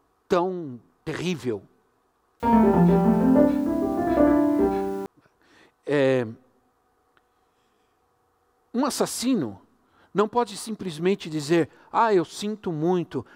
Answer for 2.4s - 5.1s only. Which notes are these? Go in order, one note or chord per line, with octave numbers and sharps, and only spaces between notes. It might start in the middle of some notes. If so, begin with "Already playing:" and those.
A#3
A3
G3
F3
G3
A3
C4
D4
E4
G4
F4
E4
D4
E4
G3